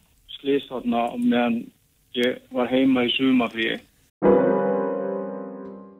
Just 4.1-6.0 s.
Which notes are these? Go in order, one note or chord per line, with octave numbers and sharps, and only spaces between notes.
F3 G3 C4 C#4 A#4 B4